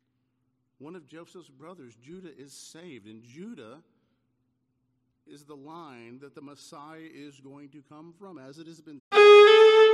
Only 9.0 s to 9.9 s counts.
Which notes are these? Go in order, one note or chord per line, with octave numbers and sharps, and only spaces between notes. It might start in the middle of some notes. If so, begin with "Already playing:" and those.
G#4
A4